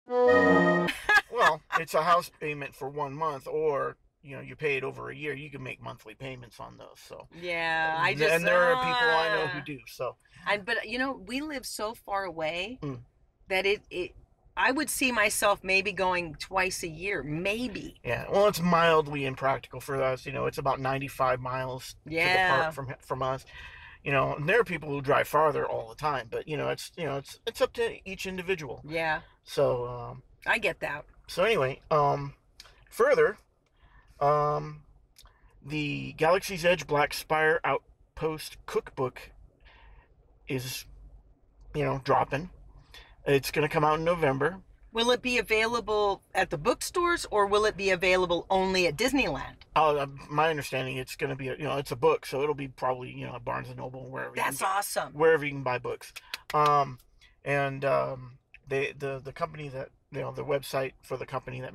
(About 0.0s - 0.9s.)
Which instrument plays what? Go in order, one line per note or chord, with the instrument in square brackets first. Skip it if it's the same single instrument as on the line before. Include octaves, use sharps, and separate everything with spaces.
[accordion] B3
F#2 D#5
F3